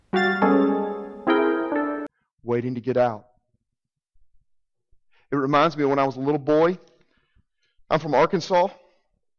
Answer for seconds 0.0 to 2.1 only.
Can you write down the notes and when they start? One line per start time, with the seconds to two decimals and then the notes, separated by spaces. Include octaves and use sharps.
0.13 G3 F#4 G4 F5 A6
0.42 G3 G#3 B3 C#4 G#4 A4
1.27 C4 E4 G#4 A#4 G5
1.72 D4 A4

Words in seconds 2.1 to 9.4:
waiting to get out. It reminds me of when I was a little boy. I'm from Arkansas.